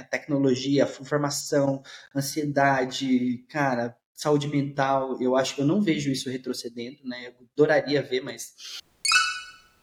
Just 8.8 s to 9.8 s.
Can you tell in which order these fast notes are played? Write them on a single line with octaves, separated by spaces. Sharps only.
C#7 D#7 E6 F#6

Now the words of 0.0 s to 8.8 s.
A tecnologia, a informação, ansiedade, cara, saúde mental, eu acho que eu não vejo isso retrocedendo, né? Eu adoraria ver, mas